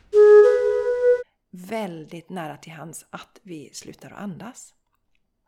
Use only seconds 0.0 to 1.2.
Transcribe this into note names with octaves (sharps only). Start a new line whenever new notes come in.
G#4
B4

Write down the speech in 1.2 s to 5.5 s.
väldigt nära till hands att vi slutar att andas.